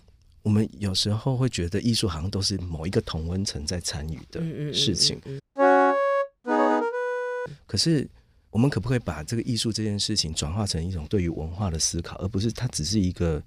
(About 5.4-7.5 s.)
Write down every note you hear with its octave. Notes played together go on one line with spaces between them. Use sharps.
C#4 F#4 C#5
B3 D#4 G#4 B4
C#5
B4
A#4
B4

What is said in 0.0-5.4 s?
我们有时候会觉得艺术好像都是某一个同温层在参与的事情，